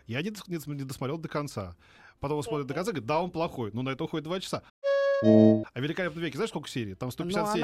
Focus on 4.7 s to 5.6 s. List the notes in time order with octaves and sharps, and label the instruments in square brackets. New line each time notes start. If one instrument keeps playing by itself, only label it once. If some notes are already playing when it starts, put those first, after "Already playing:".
[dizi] C#5
[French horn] A2 [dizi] D#5